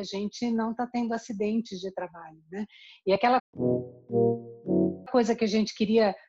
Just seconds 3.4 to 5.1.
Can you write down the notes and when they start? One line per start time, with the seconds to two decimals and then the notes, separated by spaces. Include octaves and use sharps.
3.55 F#1 E2 B2
4.10 A#2 G3 A#3
4.66 F#2 D3 F#3 B3 E4